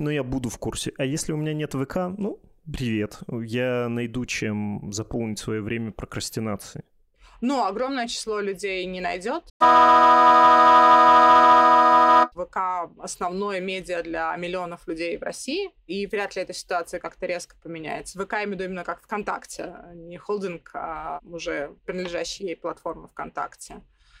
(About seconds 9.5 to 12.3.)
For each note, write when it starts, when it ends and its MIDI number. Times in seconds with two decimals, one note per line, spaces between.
9.61 12.23 59
9.61 12.23 64
9.61 12.23 75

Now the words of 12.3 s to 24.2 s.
ВК– основное медиа для миллионов людей в России, и вряд ли эта ситуация как-то резко поменяется. ВК, я имею в виду именно как ВКонтакте, не холдинг, а уже принадлежащая ей платформа ВКонтакте.